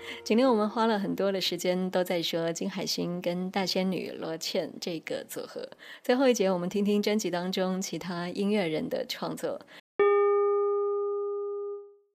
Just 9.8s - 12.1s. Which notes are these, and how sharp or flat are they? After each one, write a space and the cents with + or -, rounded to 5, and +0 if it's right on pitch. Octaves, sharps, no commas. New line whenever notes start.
G#4 -40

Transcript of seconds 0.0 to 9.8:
今天我们花了很多的时间，都在说金海心跟大仙女罗茜这个组合。最后一节，我们听听专辑当中其他音乐人的创作。